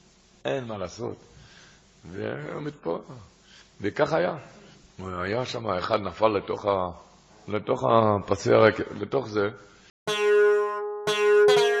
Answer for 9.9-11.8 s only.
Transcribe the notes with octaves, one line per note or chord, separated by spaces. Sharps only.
G#3
G#3
B3
A#3